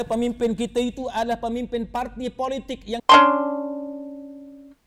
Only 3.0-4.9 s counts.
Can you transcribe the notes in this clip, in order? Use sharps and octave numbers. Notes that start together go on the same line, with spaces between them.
C#4 D4 C6